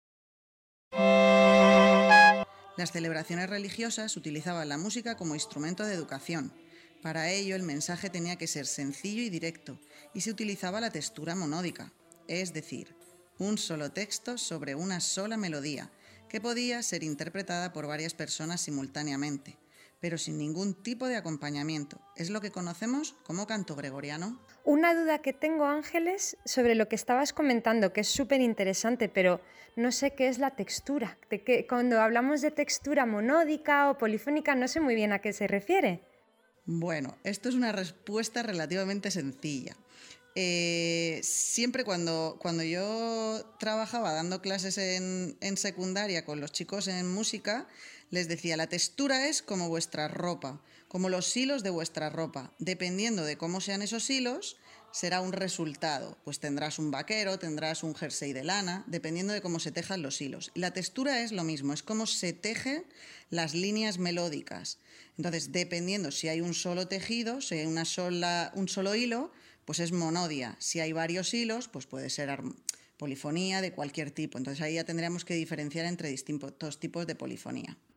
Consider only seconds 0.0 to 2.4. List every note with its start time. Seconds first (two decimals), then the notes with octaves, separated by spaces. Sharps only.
0.94 G3 C5 E5
2.10 G#5